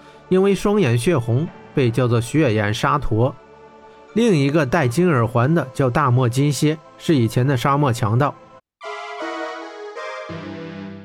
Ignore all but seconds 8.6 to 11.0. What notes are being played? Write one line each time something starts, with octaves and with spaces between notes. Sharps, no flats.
G#4 E5 F5 B5 C6 D6
E4 A#4 D#5 F#5 B5 C#6
G#4
A#4 C5 D#5 C6 D6 G#6
G2 E3